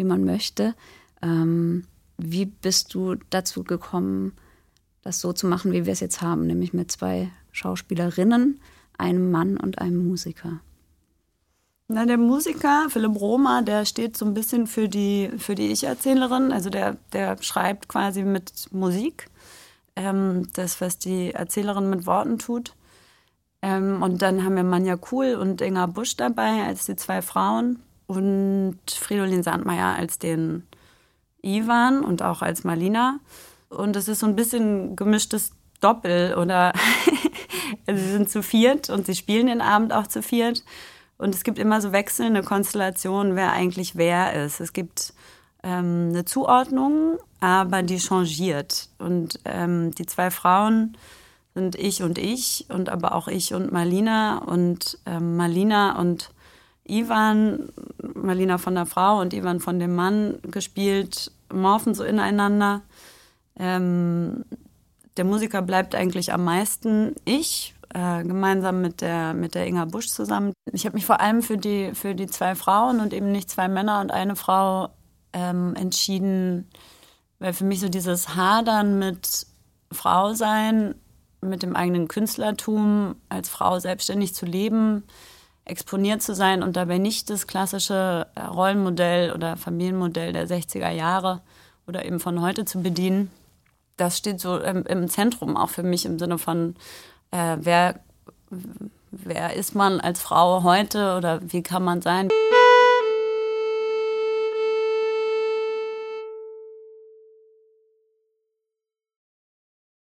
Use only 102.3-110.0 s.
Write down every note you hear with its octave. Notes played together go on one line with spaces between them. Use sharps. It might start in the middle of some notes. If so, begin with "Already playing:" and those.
Already playing: A4
B4
A4
A4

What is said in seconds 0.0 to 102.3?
man möchte. Ähm, wie bist du dazu gekommen, das so zu machen, wie wir es jetzt haben, nämlich mit zwei Schauspielerinnen, einem Mann und einem Musiker? Na, der Musiker, Philipp Roma, der steht so ein bisschen für die, für die Ich-Erzählerin. Also der, der schreibt quasi mit Musik ähm, das, was die Erzählerin mit Worten tut. Ähm, und dann haben wir Manja Kuhl und Inga Busch dabei als die zwei Frauen und Fridolin Sandmeier als den Ivan und auch als Malina. Und es ist so ein bisschen gemischtes Doppel oder also sie sind zu viert und sie spielen den Abend auch zu viert. Und es gibt immer so wechselnde Konstellationen, wer eigentlich wer ist. Es gibt ähm, eine Zuordnung, aber die changiert. Und ähm, die zwei Frauen sind ich und ich und aber auch ich und Marlina und ähm, Marlina und Ivan, Marlina von der Frau und Ivan von dem Mann gespielt, morphen so ineinander. Ähm, der Musiker bleibt eigentlich am meisten ich, äh, gemeinsam mit der, mit der Inga Busch zusammen. Ich habe mich vor allem für die, für die zwei Frauen und eben nicht zwei Männer und eine Frau ähm, entschieden, weil für mich so dieses Hadern mit Frau sein, mit dem eigenen Künstlertum, als Frau selbstständig zu leben, exponiert zu sein und dabei nicht das klassische Rollenmodell oder Familienmodell der 60er Jahre oder eben von heute zu bedienen. Das steht so im, im Zentrum auch für mich im Sinne von, äh, wer, wer ist man als Frau heute oder wie kann man sein,